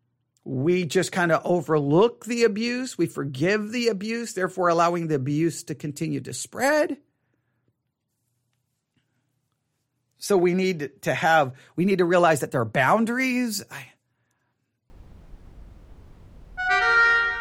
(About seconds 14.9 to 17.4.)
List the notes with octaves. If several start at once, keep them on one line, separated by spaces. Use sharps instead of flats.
F#5
G4
A#4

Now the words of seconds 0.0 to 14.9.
we just kind of overlook the abuse. We forgive the abuse, therefore allowing the abuse to continue to spread. So we need to have, we need to realize that there are boundaries. I,